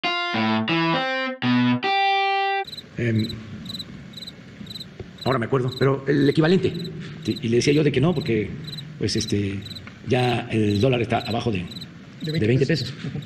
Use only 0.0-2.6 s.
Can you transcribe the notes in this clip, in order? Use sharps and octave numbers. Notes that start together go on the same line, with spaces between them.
F4
A2
E3
C4
B2
G4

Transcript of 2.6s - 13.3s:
em, ahora me acuerdo, pero el equivalente. Sí, Y le decía yo de que no, porque pues este ya el dólar está abajo de, de 20, pesos.